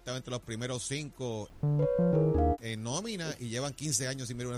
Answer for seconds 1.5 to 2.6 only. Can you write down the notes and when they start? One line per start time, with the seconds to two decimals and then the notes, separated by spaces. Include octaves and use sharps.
1.63 D3
1.79 B4 C#5
1.99 F3
2.13 D#3 E4 G#4 A#4
2.34 D#2 D4 F5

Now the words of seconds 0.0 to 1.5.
están entre los primeros cinco